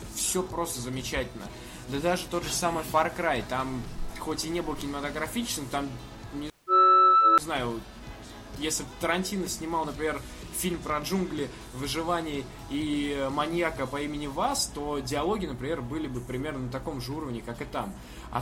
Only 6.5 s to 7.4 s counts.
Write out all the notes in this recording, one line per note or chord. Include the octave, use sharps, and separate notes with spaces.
F#4 C#5 E6
E4 A4 C#5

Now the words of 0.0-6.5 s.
все просто замечательно. Да даже тот же самый Far Cry, там хоть и не был кинематографичным, там, не